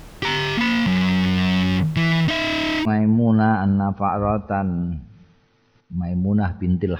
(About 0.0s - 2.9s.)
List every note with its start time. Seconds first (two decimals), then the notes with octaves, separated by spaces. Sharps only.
0.23 G4 A#5
0.57 A#3 B5
0.87 F#2
1.96 E3
2.28 D#4 E5